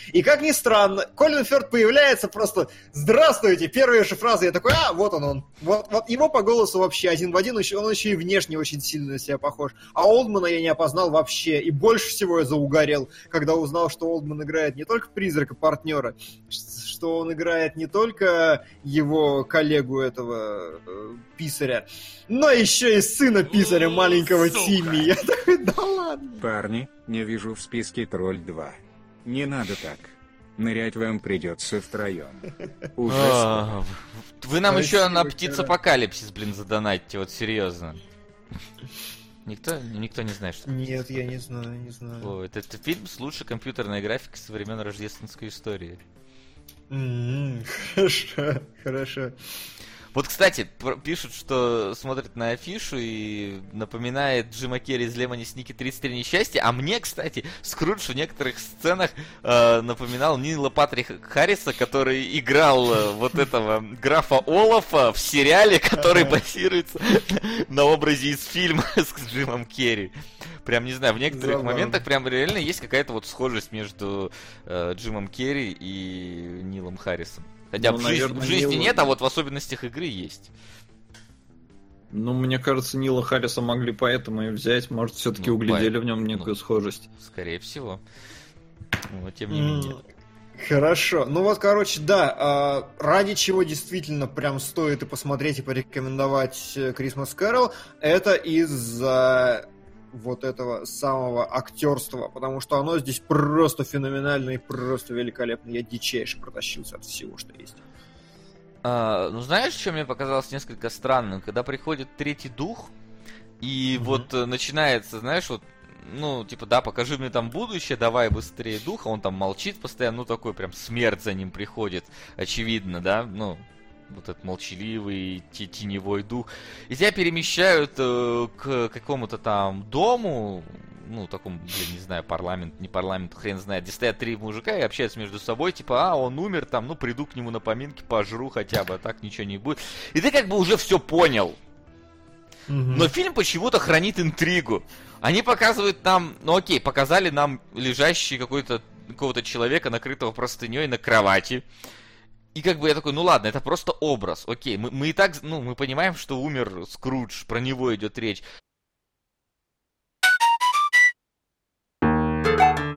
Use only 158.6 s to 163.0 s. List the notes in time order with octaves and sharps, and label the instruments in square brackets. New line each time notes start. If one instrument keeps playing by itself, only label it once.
[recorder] F#6
A#5
B5
D6
B6
[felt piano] D#2
[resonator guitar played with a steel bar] F3 G#4 A4
G#4 F#5 A5
D3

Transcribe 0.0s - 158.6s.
И как ни странно, Колин Фёрд появляется просто «Здравствуйте!» Первая же фраза. Я такой, а, вот он он. Вот, вот его по голосу вообще один в один. Он еще и внешне очень сильно на себя похож. А Олдмана я не опознал вообще. И больше всего я заугорел, когда узнал, что Олдман играет не только призрака партнера, что он играет не только его коллегу этого э, писаря, но еще и сына писаря маленького Сука. Тимми. Я такой, да ладно. Парни, не вижу в списке тролль 2. Не надо так. Нырять вам придется втроем. А, Вы нам еще на Кара. птицапокалипсис, блин, задонатите, вот серьезно. Никто, никто не знает, что Нет, я не знаю, не знаю. О, это, это фильм с лучшей компьютерной графикой со времен рождественской истории. Хорошо, хорошо. Вот, кстати, пишут, что смотрят на афишу и напоминает Джима Керри из Лемони Сники 33 несчастья. А мне, кстати, Скрудж в некоторых сценах э, напоминал Нила Патрика Харриса, который играл э, вот этого графа Олафа в сериале, который базируется на образе из фильма с Джимом Керри. Прям, не знаю, в некоторых Забавно. моментах прям реально есть какая-то вот схожесть между э, Джимом Керри и Нилом Харрисом. Хотя Ну, в, жизни, наверное, в жизни Нил- нет, а вот в особенностях игры есть. Ну, мне кажется, Нила Харриса могли поэтому и взять. Может, все-таки Ну, углядели по- в нем некую ну. схожесть. Скорее всего. Но тем не менее. Хорошо. Ну вот, короче, да, а, ради чего действительно прям стоит и посмотреть, и порекомендовать э, Christmas Carol, это из-за вот этого самого актерства, потому что оно здесь просто феноменально и просто великолепно. Я дичайше протащился от всего, что есть. А, ну, знаешь, что мне показалось несколько странным? Когда приходит третий дух, и Мгм. вот э, начинается, знаешь, вот, ну, типа, да, покажи мне там будущее, давай быстрее духа, он там молчит постоянно, ну, такой прям смерть за ним приходит, очевидно, да, ну, вот этот молчаливый те- теневой дух. И тебя перемещают э, к какому-то там дому, ну, таком, блин, не знаю, парламент, не парламент, хрен знает, где стоят три мужика и общаются между собой, типа, а, он умер, там, ну, приду к нему на поминки, пожру хотя бы, а так ничего не будет. И ты как бы уже все понял. Но фильм почему-то хранит интригу. Они показывают нам, ну окей, показали нам лежащий какой-то какого-то человека, накрытого простыней на кровати. И как бы я такой, ну ладно, это просто образ, окей, мы, мы и так, ну, мы понимаем, что умер Скрудж, про него идет речь.